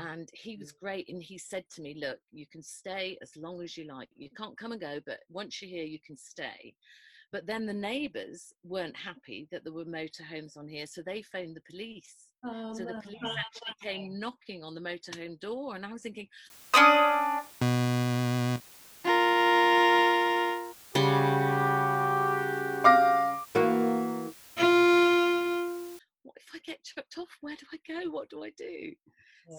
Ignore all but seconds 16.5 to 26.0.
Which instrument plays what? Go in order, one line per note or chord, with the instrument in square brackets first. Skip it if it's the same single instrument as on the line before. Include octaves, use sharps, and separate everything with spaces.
[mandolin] C#4 D4 D5 D#6
[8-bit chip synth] B2
[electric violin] F4 A#4
[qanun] C#3 G3 C6 [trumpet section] F#4 G4
[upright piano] F5 D6 A#6
[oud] E3 A#3 F#4
[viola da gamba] F4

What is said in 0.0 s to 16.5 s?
and he was great and he said to me look you can stay as long as you like. You can't come and go but once you're here you can stay. But then the neighbours weren't happy that there were motorhomes on here, so they phoned the police. Oh, so the police actually came knocking on the motorhome door, and I was thinking,